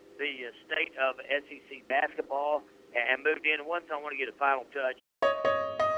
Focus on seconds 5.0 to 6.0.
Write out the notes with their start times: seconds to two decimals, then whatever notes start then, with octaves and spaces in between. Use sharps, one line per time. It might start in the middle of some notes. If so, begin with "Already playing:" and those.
5.22 C#5 D#5
5.45 C#5 D#5
5.80 D#5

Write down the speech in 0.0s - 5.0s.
the state of SEC basketball and moved in. Thing I want to get a final touch.